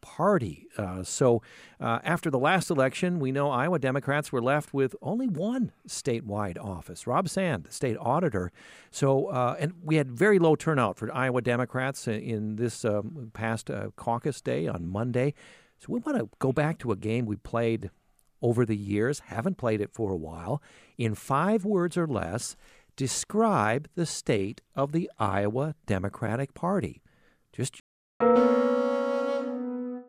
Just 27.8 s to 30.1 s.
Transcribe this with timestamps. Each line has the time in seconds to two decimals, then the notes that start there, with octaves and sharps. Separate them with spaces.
28.20 A#3 B4 E6
28.36 B3 C#4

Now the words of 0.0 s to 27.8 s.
Party. Uh, so, uh, after the last election, we know Iowa Democrats were left with only one statewide office, Rob Sand, the state auditor. So, uh, and we had very low turnout for Iowa Democrats in this um, past uh, caucus day on Monday. So we want to go back to a game we played over the years, haven't played it for a while. In five words or less, describe the state of the Iowa Democratic Party. Just